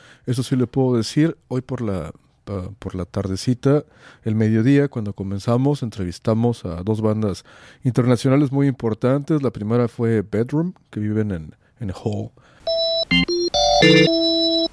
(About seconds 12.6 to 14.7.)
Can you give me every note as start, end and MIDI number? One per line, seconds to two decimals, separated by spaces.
12.67 13.03 76
13.11 13.23 36
13.11 13.23 53
13.11 13.23 60
13.28 13.48 65
13.54 13.81 31
13.54 13.81 74
13.54 13.81 77
13.54 13.81 78
13.82 14.06 50
13.82 14.06 53
13.82 14.06 63
13.82 14.06 64
13.82 14.06 69
13.82 14.06 71
14.07 14.66 64
14.07 14.66 76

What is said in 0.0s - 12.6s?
eso sí le puedo decir. Hoy por la, por la tardecita, el mediodía, cuando comenzamos, entrevistamos a dos bandas internacionales muy importantes. La primera fue Bedroom, que viven en, en Hull,